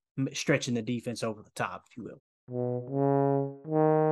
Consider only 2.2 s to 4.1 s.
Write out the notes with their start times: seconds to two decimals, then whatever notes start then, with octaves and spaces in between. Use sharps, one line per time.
2.51 B2
2.90 C#3
3.67 D#3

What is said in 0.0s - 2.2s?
stretching the defense over the top, if you will.